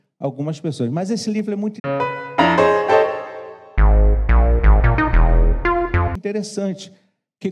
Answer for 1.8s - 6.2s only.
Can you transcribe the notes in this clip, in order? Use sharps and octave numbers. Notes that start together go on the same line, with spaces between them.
C#3
B4
F2 D4 E4 A#5
G#4 C5 C#5 D#5
G4 A4 C5 C#5 D#5
G#1
A#1
G#1
A#2
D#4
E1
F4
F2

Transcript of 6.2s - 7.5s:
interessante, que